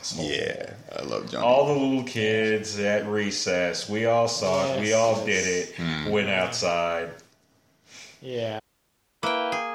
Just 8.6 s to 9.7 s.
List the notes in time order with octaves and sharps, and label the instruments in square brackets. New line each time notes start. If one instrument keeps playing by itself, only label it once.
[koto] A#3 G5 [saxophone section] E4 B4
[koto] G#4